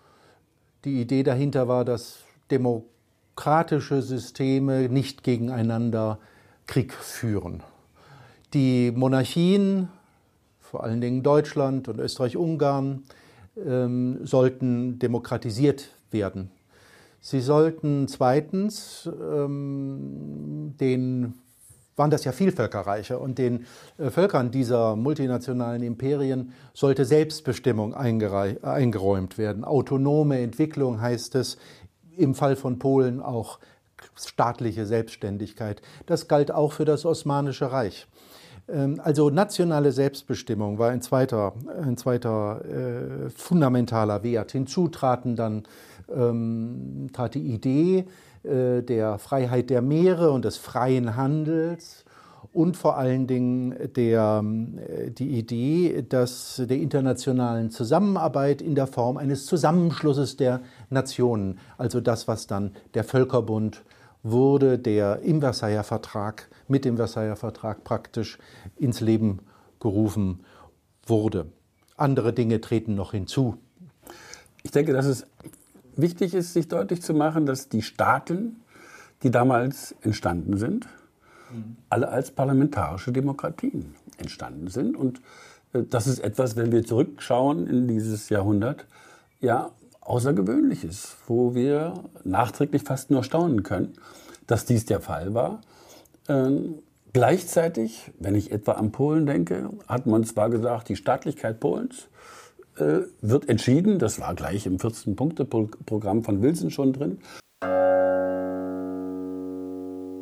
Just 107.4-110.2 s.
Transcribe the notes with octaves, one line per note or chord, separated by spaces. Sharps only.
F#2 F5